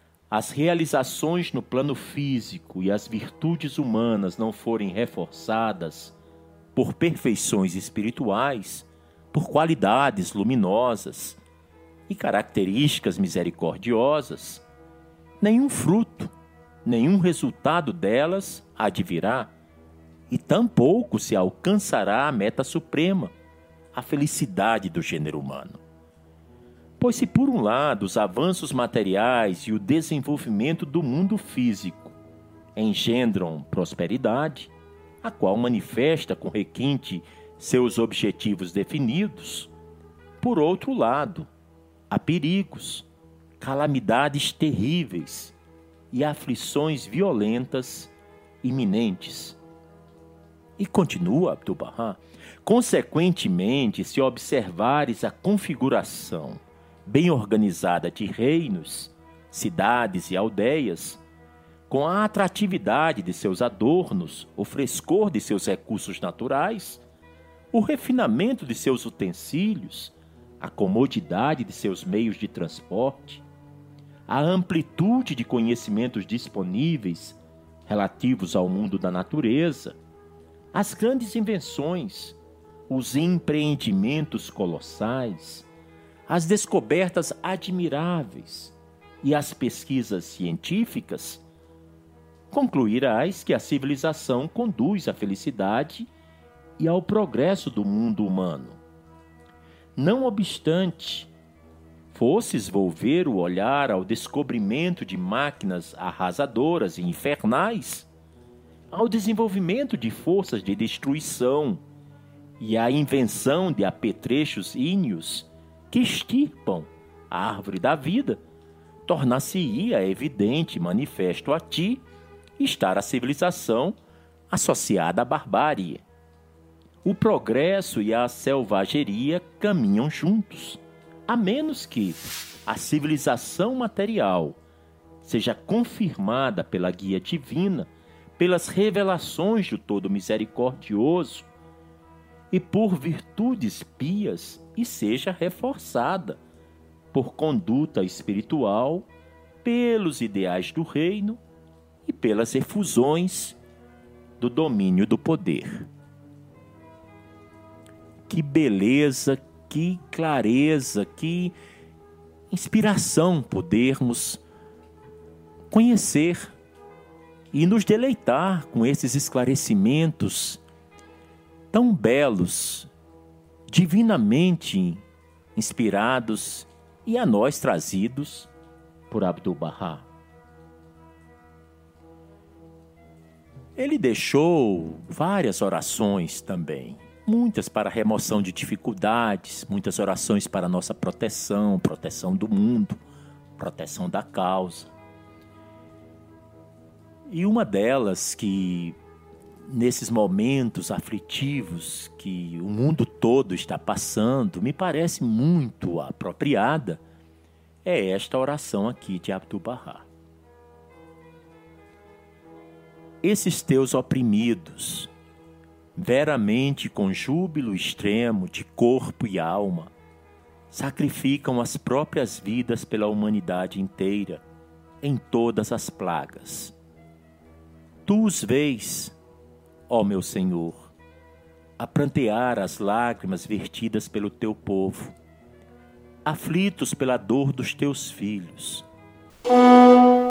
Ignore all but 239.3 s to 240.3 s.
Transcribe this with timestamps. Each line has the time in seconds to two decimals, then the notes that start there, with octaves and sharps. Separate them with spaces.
239.48 B3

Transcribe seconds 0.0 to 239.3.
as realizações no plano físico e as virtudes humanas não forem reforçadas por perfeições espirituais, por qualidades luminosas e características misericordiosas, nenhum fruto, nenhum resultado delas advirá, e tampouco se alcançará a meta suprema, a felicidade do gênero humano. Pois, se por um lado os avanços materiais e o desenvolvimento do mundo físico engendram prosperidade, a qual manifesta com requinte seus objetivos definidos, por outro lado, há perigos, calamidades terríveis e aflições violentas iminentes. E continua Abdu'l-Bahá, consequentemente, se observares a configuração bem organizada de reinos, cidades e aldeias, com a atratividade de seus adornos, o frescor de seus recursos naturais, o refinamento de seus utensílios, a comodidade de seus meios de transporte, a amplitude de conhecimentos disponíveis relativos ao mundo da natureza, as grandes invenções, os empreendimentos colossais, as descobertas admiráveis e as pesquisas científicas, concluirás que a civilização conduz à felicidade e ao progresso do mundo humano. Não obstante, fosses volver o olhar ao descobrimento de máquinas arrasadoras e infernais, ao desenvolvimento de forças de destruição e à invenção de apetrechos íneos que extirpam a árvore da vida, tornar-se-ia evidente manifesto a ti estar a civilização associada à barbárie. O progresso e a selvageria caminham juntos, a menos que a civilização material seja confirmada pela guia divina, pelas revelações do Todo Misericordioso e por virtudes pias e seja reforçada por conduta espiritual, pelos ideais do reino e pelas efusões do domínio do poder. Que beleza, que clareza, que inspiração podermos conhecer e nos deleitar com esses esclarecimentos tão belos divinamente inspirados e a nós trazidos por Abdu'l-Bahá. Ele deixou várias orações também, muitas para remoção de dificuldades, muitas orações para nossa proteção, proteção do mundo, proteção da causa. E uma delas que nesses momentos aflitivos que o mundo todo está passando, me parece muito apropriada é esta oração aqui de Abdu'l-Bahá. Esses teus oprimidos, veramente com júbilo extremo de corpo e alma, sacrificam as próprias vidas pela humanidade inteira, em todas as plagas. Tu os vês, ó meu Senhor, a prantear as lágrimas vertidas pelo teu povo, aflitos pela dor dos teus filhos,